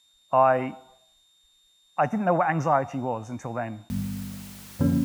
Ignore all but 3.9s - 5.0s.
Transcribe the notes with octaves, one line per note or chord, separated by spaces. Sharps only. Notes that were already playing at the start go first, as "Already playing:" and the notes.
Already playing: A1 G#2 D#3 G3 B3
F#2 D3 F3 A#3 C#4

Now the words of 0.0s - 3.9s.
I I didn't know what anxiety was until then.